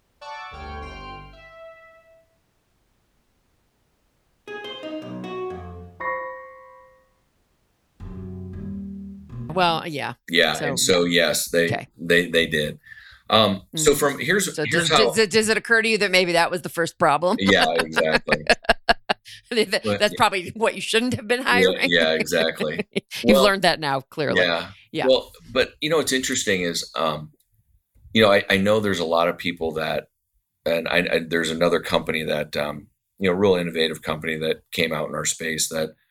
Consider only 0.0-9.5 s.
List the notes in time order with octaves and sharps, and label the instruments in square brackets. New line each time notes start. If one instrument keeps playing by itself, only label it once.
[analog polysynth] D5 F#5 A5 C#6 D6 E6
G1 D2 D3 C#5 G5 F6
G1 G5 C6 F6
E5
[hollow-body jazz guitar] G#4
C5
D#4
B1
F#4
F2
[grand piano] C5 B5 C#6 A#6 C7
[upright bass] F#2 C3
D#2 G3
B2 A#3